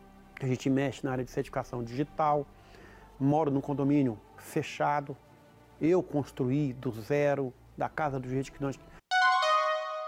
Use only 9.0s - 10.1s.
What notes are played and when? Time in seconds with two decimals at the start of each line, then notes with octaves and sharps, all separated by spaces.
9.11 F#5
9.22 C6
9.32 C#6
9.42 D#5